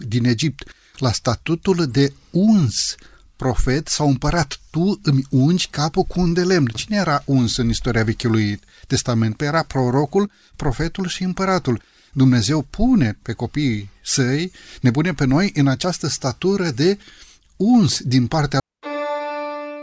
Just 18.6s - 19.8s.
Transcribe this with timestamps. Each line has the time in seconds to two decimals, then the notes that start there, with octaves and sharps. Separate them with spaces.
18.83 D4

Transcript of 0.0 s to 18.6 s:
din Egipt la statutul de uns profet sau împărat, tu îmi ungi capul cu un de lemn. Cine era uns în istoria Vechiului Testament? Era prorocul, profetul și împăratul. Dumnezeu pune pe copiii săi, ne pune pe noi în această statură de uns din partea